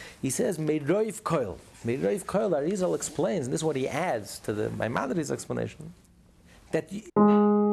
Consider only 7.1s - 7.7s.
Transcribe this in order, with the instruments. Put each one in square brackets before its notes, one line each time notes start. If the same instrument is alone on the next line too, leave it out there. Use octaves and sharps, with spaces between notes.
[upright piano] G#3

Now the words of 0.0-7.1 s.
He says, Meiroiv Koil. Meiroiv Koil, Arizal explains, and this is what he adds to the Maimonides explanation, that